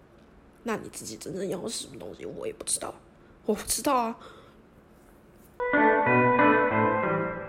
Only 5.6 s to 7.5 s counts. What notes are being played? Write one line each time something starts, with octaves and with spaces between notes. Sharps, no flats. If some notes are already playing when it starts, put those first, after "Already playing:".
Already playing: B4
A3 D4
B2 B4
A3 D4 B4
A2 C5
E3 G3